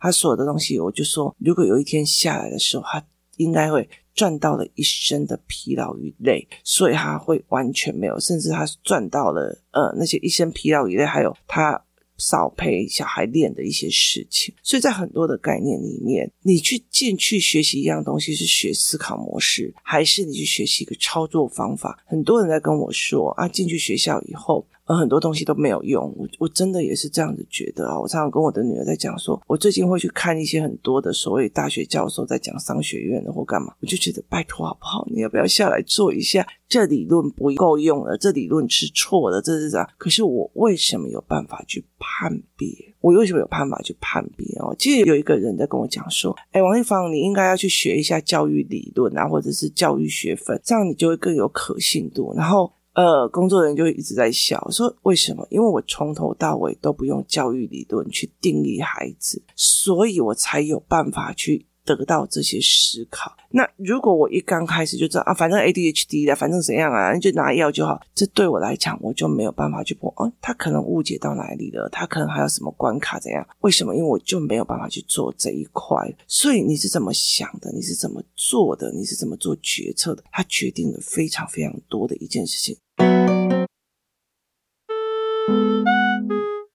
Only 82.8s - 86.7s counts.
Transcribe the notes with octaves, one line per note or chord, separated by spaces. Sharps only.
F#3 B3 E5
D5
C4
A4
G#3 B3
F#5
G#4